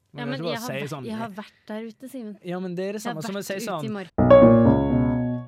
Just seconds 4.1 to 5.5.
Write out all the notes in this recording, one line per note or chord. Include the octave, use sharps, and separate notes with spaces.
B1
C#5
A#2
C#2
B2